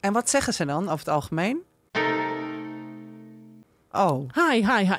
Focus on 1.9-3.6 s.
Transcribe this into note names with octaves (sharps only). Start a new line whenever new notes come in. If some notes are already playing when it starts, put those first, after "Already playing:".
C3 A3 D#4 A4 A#4